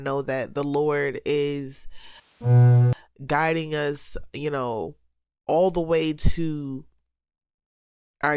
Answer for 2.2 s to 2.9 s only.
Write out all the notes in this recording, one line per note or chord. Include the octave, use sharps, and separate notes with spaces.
B2